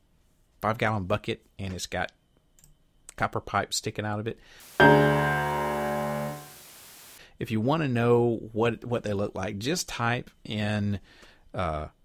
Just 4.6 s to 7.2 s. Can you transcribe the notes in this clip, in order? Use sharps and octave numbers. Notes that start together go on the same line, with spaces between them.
D2 D4 G#4 A#5 G6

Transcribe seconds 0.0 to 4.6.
five gallon bucket, and it's got copper pipes sticking out of it.